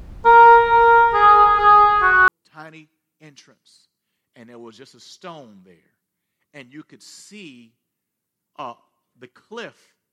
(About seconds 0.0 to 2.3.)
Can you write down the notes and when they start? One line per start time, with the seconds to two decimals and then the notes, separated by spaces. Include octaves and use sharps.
0.25 A#4
0.70 A#4
1.14 G#4
1.58 G#4
2.02 F#4